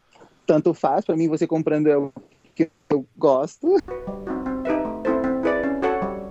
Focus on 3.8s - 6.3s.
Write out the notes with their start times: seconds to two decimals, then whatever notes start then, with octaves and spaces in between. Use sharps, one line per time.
3.88 F#4 B4
4.07 G3
4.27 C4 D#4 F#4
4.46 C4
4.65 D#4 G4 B4 E5
4.85 A3
5.05 C4 E4 A4 C5
5.24 C4
5.43 E4 G#4 B4 D5
5.63 C#4
5.82 F#4 A4 C#5 F#5
6.02 G3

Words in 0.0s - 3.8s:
tanto faz, para mim você comprando é o que eu gosto.